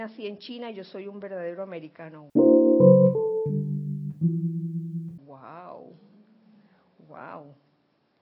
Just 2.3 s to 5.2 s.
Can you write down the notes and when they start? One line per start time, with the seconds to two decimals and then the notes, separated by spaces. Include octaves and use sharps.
2.35 A#3 D4 E4 F#4 A#4 C5
2.80 C#3 F#3 B4 C5
3.15 A4
3.46 D3 G3
4.21 E3 F3